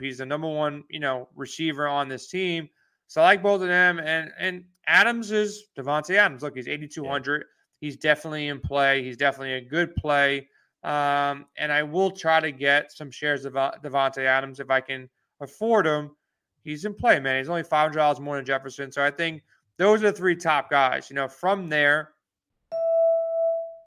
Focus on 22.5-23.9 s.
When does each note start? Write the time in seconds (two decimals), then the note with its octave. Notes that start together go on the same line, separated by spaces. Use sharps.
22.72 E5